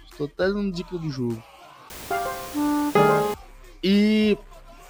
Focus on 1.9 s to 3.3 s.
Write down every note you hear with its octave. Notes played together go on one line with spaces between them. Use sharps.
G4 F5
C5
D4
D#3 G3 A3 G#4 D5
C5